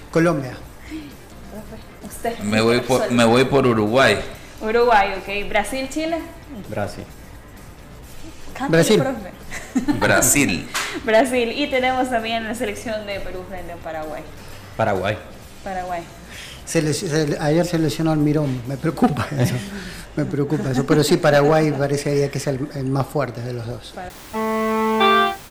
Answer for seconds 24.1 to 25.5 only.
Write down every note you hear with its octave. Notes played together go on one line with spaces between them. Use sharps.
A3
F4 G4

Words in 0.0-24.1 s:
Colombia. Usted. Me voy, por, me voy por Uruguay. Uruguay, ok. Brasil, Chile. Brasil. Brasil. Brasil. Brasil. Y tenemos también la selección de Perú frente a Paraguay. Paraguay. Paraguay. Se les, se, ayer se lesionó Almirón, me preocupa eso. me preocupa eso. Pero sí, Paraguay parecería que es el, el más fuerte de los dos.